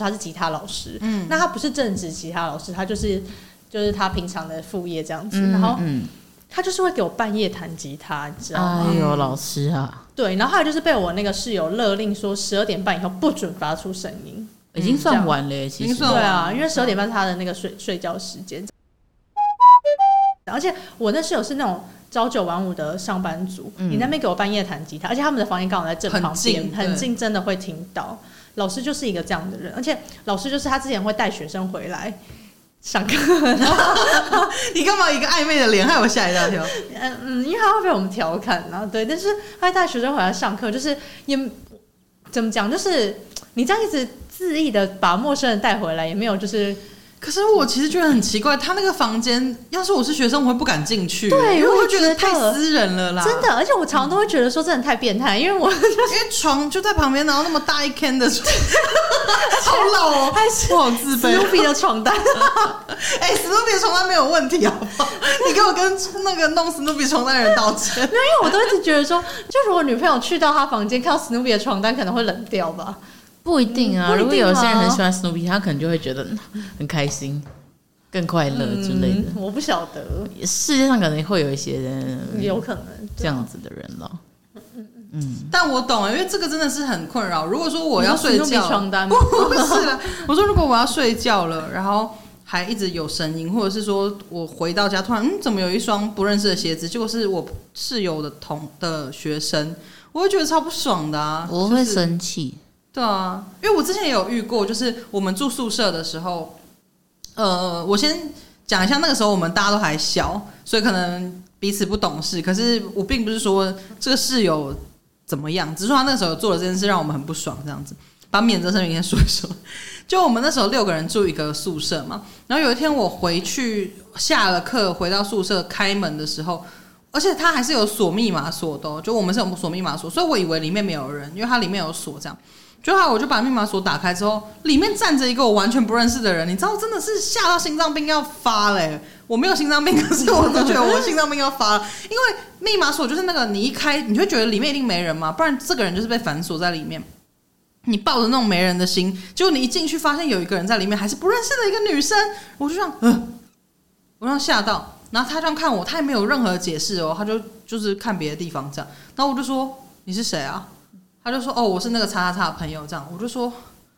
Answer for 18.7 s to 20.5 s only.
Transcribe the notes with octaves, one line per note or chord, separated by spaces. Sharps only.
G#5
B5
D5
G5